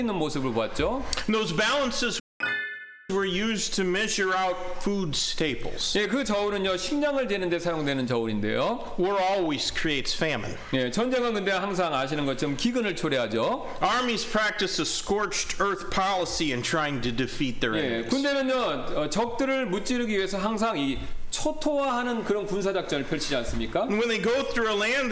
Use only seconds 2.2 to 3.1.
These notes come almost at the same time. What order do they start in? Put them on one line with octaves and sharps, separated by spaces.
D#7 F#6 A6 C7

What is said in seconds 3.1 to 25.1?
were used to measure out food staples. 예, 그 저울은요 식량을 재는데 사용되는 저울인데요. War always creates famine. 예, 전쟁은 근데 항상 아시는 것처럼 기근을 초래하죠. Armies practice a scorched earth policy in trying to defeat their 예, enemies. 군대는요 어, 적들을 무찌르기 위해서 항상 이 초토화하는 그런 군사 작전을 펼치지 않습니까? And when they go through a land,